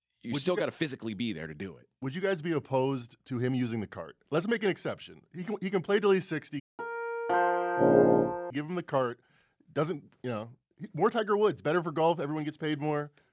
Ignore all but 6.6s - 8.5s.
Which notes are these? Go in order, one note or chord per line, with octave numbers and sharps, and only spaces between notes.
A#4
F3 C5
A#1 G#2 C#3